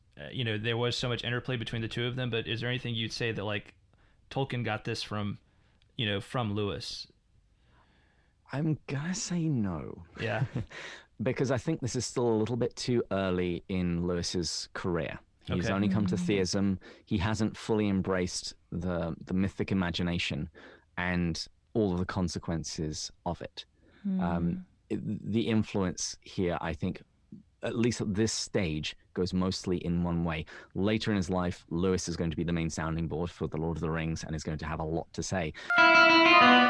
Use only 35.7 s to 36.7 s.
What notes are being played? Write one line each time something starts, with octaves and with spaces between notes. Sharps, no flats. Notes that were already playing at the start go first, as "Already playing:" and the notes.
Already playing: F5
E4
E4
E4
F4
D#5
B3 D5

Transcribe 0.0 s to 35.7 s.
uh, you know there was so much interplay between the two of them. But is there anything you'd say that like Tolkien got this from, you know, from Lewis? I'm going to say no. Yeah. because I think this is still a little bit too early in Lewis's career. He's Okay. only come to theism. He hasn't fully embraced the the mythic imagination and all of the consequences of it. Um, it- the influence here, I think, at least at this stage, goes mostly in one way. Later in his life, Lewis is going to be the main sounding board for the Lord of the Rings and is going to have a lot to say.